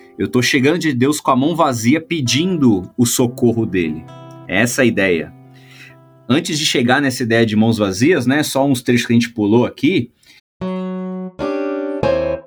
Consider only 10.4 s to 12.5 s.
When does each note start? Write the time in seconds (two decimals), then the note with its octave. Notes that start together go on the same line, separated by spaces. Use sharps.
10.61 F#3
11.39 C#4 D4 F#4 G4
12.03 D#2 C4 E4 C5 C#5 G#5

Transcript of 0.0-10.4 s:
Eu estou chegando de Deus com a mão vazia pedindo o socorro dele. É essa a ideia. Antes de chegar nessa ideia de mãos vazias, né? Só uns trechos que a gente pulou aqui.